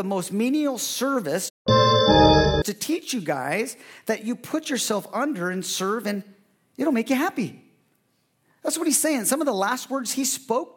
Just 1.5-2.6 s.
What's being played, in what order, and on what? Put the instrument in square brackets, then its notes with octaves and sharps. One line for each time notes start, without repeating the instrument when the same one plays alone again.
[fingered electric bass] A#2 A3 [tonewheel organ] A4 D5 [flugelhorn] C5
[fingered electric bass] F#1 D2 G#3 [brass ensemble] D#3 G3 G#5 [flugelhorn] D#4